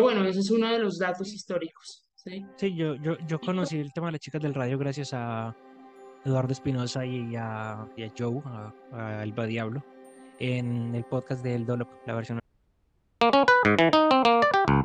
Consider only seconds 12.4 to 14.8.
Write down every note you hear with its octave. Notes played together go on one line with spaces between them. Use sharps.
A#3
C#4
B4
G#2
E3
D#4
C4
A#3
D5
G4
C#2